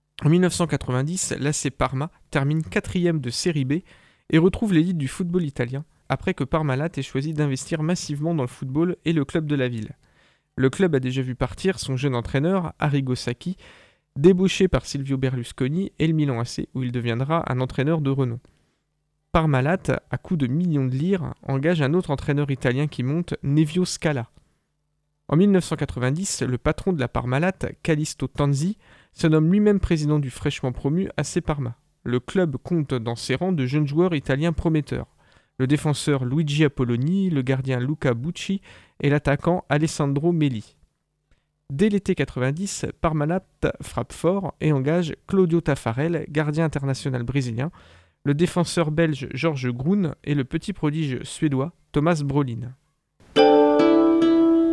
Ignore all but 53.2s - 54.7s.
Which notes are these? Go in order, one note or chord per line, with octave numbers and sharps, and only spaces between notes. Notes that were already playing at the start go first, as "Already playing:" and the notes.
D4 A4 C5 G5
E4
E4